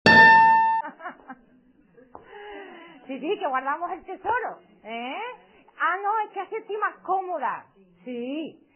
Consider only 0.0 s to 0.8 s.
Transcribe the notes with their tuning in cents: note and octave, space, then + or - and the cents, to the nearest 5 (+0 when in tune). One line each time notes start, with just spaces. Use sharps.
A5 +35